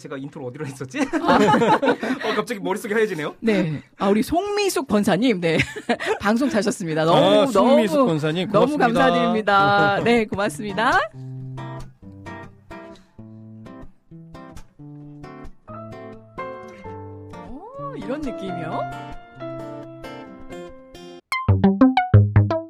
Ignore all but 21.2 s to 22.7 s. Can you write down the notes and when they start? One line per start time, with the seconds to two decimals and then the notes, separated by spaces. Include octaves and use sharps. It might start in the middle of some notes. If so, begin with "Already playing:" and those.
21.32 C6
21.48 G2
21.64 G3
21.81 C4
21.97 F#5
22.14 G#2
22.36 G#2
22.51 E4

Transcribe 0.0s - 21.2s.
제가 인트로 어디로 했었지? 어, 갑자기 머릿속이 하얘지네요. 네. 아, 우리 송미숙 권사님, 네. 방송 자셨습니다. 너무, 아, 너무, 송미숙 권사님, 너무 고맙습니다. 감사드립니다. 네, 고맙습니다. 이런 느낌이요?